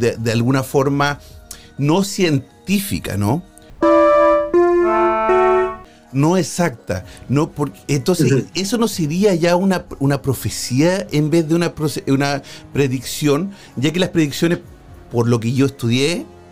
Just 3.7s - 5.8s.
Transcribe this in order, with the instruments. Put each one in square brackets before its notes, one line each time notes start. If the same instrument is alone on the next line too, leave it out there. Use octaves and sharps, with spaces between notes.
[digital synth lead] E4 [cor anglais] D5
[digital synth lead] F4
[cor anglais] A3
[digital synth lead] F#4